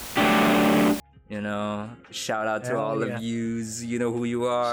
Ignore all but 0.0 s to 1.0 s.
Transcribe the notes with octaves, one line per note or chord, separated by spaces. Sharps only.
F#3 A3 D4 G4